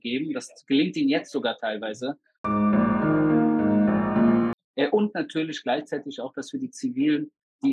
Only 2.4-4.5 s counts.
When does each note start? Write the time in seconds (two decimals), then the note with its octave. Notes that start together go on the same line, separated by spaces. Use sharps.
2.44 G#2 D6
2.73 A#1
3.02 D#3
3.30 A#3
3.59 G#2
3.87 A#1
4.16 A#2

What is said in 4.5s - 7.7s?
Äh, und natürlich gleichzeitig auch, dass wir die zivilen die